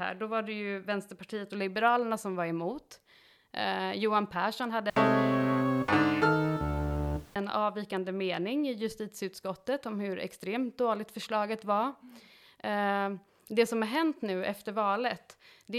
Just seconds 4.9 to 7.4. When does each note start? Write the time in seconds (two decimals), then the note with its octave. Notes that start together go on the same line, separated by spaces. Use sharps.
4.96 C3 G#3 A3 C#5
5.88 G#2 D3
6.22 D#3 A4 F6
6.60 D2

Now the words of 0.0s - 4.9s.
här, då var det ju Vänsterpartiet och Liberalerna som var emot. Eh, Johan Persson hade